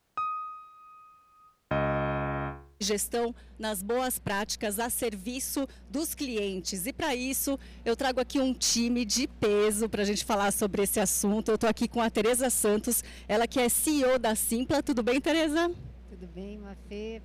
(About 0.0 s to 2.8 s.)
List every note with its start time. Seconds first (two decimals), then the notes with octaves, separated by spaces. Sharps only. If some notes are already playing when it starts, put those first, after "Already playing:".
0.17 D#6
1.71 C#2 D#5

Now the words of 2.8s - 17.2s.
gestão nas boas práticas a serviço dos clientes. E para isso, eu trago aqui um time de peso para a gente falar sobre esse assunto. Eu estou aqui com a Tereza Santos, ela que é CEO da Simpla. Tudo bem, Tereza? Tudo bem, Mafê?